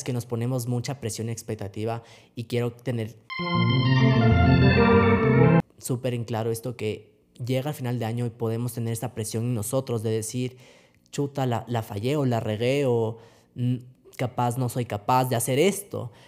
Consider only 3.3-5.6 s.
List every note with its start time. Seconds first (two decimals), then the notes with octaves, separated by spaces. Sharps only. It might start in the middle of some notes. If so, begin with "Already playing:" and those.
Already playing: C6
3.39 F3
3.54 A#2
3.70 C3 C6
3.85 C3 A#5
3.96 D6
4.00 A3 C6
4.11 A5
4.16 A#2
4.21 F5
4.31 F2 F5
4.46 C3 A5
4.62 G3 A5
4.70 C5
4.77 A#3 A#4
4.92 G2 A#4
5.03 A4
5.07 A3
5.23 C3 A4
5.33 A#4
5.38 E3 C5